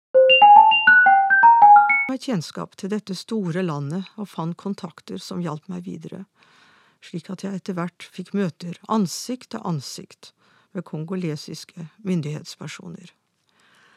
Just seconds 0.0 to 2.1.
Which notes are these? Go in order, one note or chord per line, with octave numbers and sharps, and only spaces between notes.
C5
F7
G#5
A5
F7
F#6
G5
G6
A#5
G#5
F6
C#7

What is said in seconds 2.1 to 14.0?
meg kjennskap til dette store landet og fant kontakter som hjalp meg videre, slik at jeg etter hvert fikk møter ansikt til ansikt med kongolesiske myndighetspersoner.